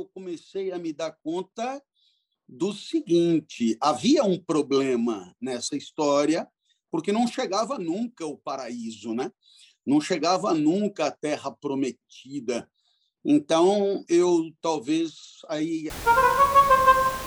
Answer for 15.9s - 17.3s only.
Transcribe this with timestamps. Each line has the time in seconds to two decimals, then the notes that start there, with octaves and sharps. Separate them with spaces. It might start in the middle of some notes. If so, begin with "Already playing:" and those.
16.06 A#4
16.16 C5
16.22 B4
16.38 C#5
16.54 C#5
16.70 C5
16.87 C5